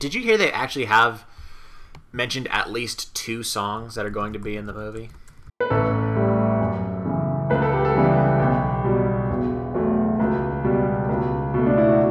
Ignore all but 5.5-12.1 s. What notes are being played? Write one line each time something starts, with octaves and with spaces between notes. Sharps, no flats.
B4
A1 A4
A2 G3
F#2
C#3 E3
C#2 B4
A4
G4
A4
C#3 E3 G3
B1 G4
B2 G3
E1
E2 B2 F#3 A3
C#2
B2 G3
C#2
B2 A3
D4
E4
F#4